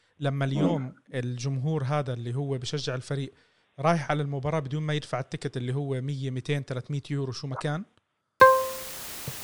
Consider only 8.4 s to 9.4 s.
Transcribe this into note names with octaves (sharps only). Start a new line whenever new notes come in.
C5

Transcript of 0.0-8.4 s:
لما اليوم الجمهور هذا اللي هو بشجع الفريق رايح على المباراة بدون ما يدفع التيكت اللي هو 100 200 300 يورو شو ما كان